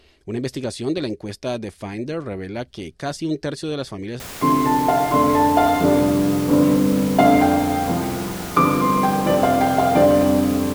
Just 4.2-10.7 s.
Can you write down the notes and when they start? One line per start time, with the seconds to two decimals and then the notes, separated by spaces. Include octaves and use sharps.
4.41 D2 C3 F3 A3 C6
4.66 A5
4.88 F5
5.11 F2 D3 A3 D4 C6
5.35 A5
5.57 F5
5.81 F1 F2 D3 G3 D4
6.49 G1 G2 G3 C4
7.18 F2 D3 A3 D4 F5
7.41 G5
7.88 C2 C3 F3
8.56 G1 G2 F3 C4 D6
8.80 C6
9.03 G5
9.25 F1 F2 F3 C4 D5
9.43 F5
9.61 G5
9.78 F5
9.95 F2 D3 G3 C4 D5